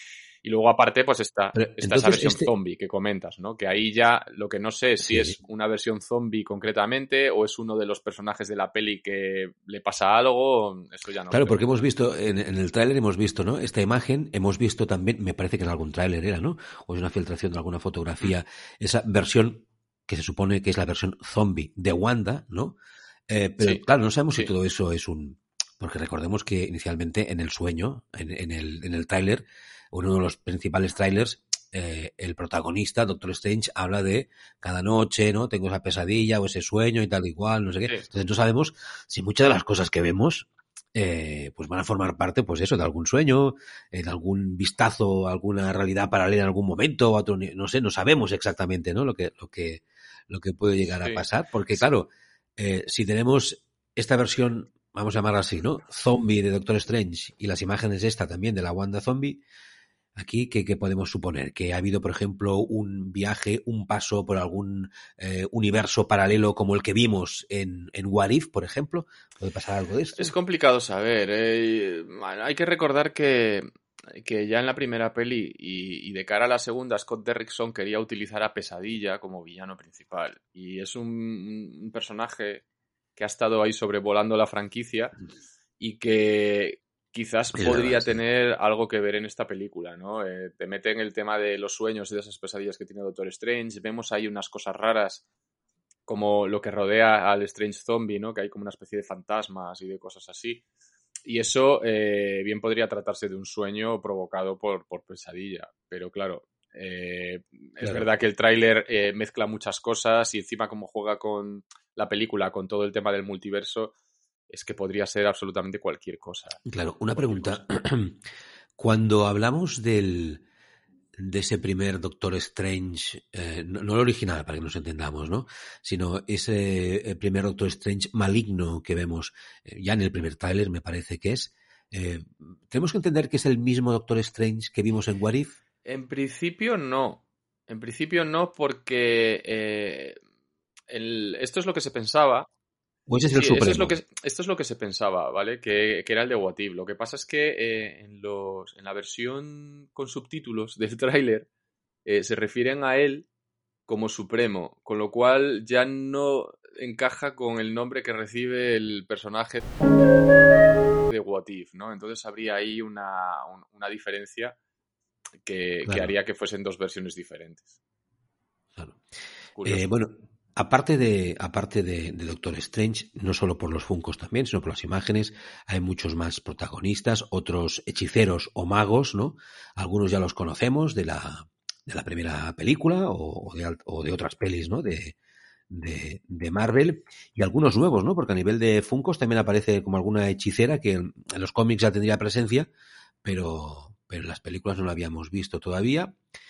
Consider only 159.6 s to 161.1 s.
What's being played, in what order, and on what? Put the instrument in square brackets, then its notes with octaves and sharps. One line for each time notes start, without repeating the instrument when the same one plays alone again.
[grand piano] D#3 G#3 C#4
[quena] C#5
C5
C#5
D#5
G#4